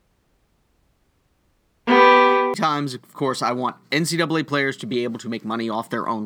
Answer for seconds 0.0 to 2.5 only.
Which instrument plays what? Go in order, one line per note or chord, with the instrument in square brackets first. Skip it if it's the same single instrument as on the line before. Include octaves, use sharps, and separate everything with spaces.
[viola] B3 G4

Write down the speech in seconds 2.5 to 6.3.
times. Of course, I want NCAA players to be able to make money off their own